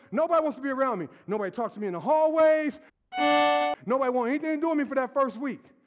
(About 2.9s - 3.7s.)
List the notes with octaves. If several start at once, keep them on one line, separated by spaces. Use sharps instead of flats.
D4 F#5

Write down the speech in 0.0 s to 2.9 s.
Nobody wants to be around me. Nobody talks to me in the hallways.